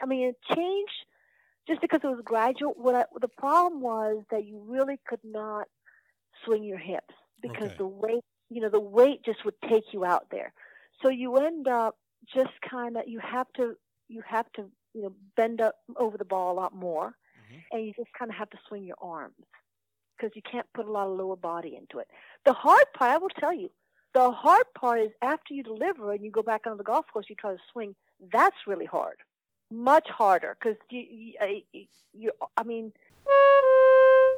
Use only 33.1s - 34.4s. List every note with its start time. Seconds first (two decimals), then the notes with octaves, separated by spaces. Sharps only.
33.29 C#5
33.62 C5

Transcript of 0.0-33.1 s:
I mean, it changed just because it was gradual. What I, the problem was that you really could not swing your hips because Okay. the weight, you know, the weight just would take you out there. So you end up just kind of, you have to, you have to, you know, bend up over the ball a lot more, Mhm. and you just kind of have to swing your arms because you can't put a lot of lower body into it. The hard part, I will tell you, the hard part is after you deliver and you go back on the golf course, you try to swing. That's really hard, much harder because you, you, you, I mean,